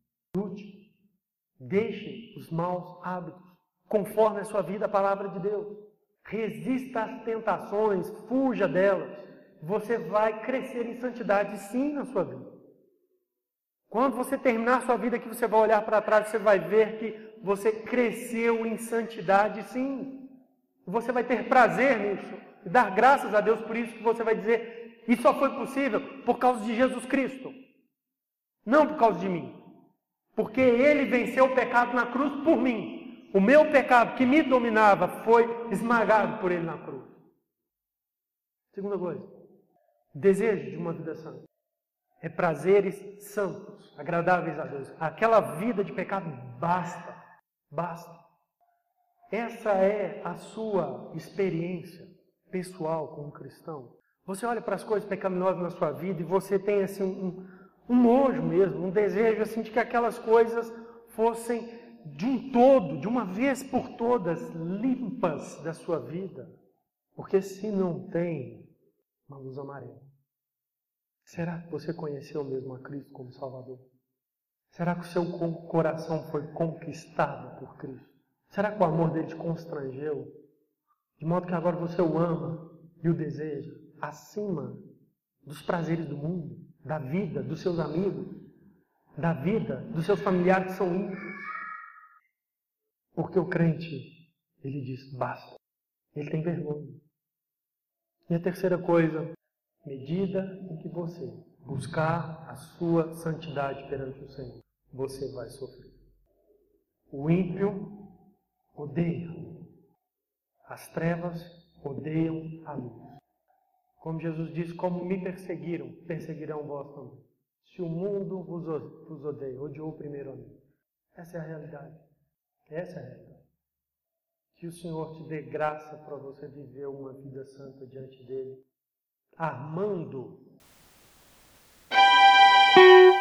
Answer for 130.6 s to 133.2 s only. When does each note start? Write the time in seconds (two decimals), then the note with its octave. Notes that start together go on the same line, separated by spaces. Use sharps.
131.94 G5 B5
132.77 F#4